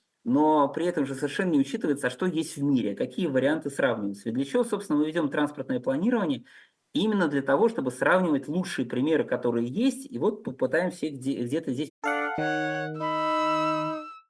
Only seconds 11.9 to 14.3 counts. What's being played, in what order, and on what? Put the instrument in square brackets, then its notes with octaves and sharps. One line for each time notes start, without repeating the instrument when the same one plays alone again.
[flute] D4 [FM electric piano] A4 F5 F#5
[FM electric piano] D#3 [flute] C#5 [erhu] F#5
[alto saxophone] D#4 [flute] B5 [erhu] E6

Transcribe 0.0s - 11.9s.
но при этом же совершенно не учитывается, а что есть в мире, какие варианты сравниваются. Ведь для чего, собственно, мы ведем транспортное планирование? Именно для того, чтобы сравнивать лучшие примеры, которые есть, и вот попытаемся их где-то здесь